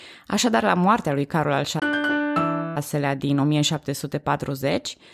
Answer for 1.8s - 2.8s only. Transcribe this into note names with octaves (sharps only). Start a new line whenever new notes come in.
D4 F#6
G6
F#6
D4
E3 E6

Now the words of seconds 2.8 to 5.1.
VI-lea din 1740,